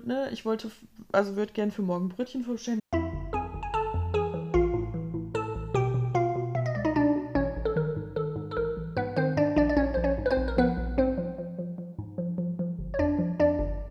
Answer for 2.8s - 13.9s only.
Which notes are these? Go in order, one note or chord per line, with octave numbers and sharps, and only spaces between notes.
F2 E4 E5
G1
F2 G#4 G#5
G1
G#5
G1 A4 A5
F2
E3 G#4 G#5
E3
A1 F4 F5
A2
E3
A2
A2 A4 A5
A1
B2 G4 G5
B2
B2 F4 F5
B2
B2 E5
D#5
C#2 D5
D#4 D#5
B2 D4 D5
B2
A1 C#4 C#5
A1
A4
D#3 A#4
G#2
D#3 A4
G#2
A4
A1 A#4
A1
G#2 B3 B4
D#3 C4 C5
G#2 D4 D5
A#1 D4 D5
D5
A#1 C#4 C#5
A#1 C5
C#4 C#5
G#2
B4
C4 C5
A#1
A#4
F3 B3 B4
A#1
G#2 C4 C5
F3
F3
F3
F3
G#2
F3
F3
F3
G1
C#5
F2 D4 D5
F3
F2 D4 D5
G1